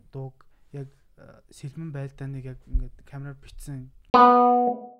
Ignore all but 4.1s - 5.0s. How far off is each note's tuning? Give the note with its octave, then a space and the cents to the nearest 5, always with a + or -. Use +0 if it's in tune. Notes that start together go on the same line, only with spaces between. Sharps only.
B3 -15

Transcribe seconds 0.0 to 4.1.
дууг яг а, сэлмэн байлдааныг яг ингээд камераар бичсэн